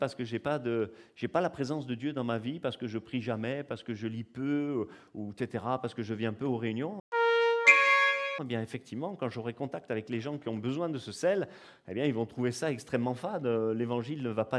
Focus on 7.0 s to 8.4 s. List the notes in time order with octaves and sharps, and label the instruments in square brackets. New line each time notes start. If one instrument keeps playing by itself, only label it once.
[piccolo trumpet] A#4
[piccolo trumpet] C#5 [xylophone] C7 D7 D#7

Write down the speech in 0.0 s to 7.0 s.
parce que j'ai pas de j'ai pas la présence de Dieu dans ma vie parce que je prie jamais parce que je lis peu ou etc parce que je viens peu aux réunions